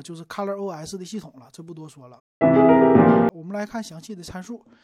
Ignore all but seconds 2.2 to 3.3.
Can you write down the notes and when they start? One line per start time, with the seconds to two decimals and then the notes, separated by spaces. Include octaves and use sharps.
2.41 C3 E3 E5
2.56 G#4
2.69 A#4
2.81 G4
2.95 A#2 F3 G4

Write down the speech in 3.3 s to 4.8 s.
我们来看详细的参数，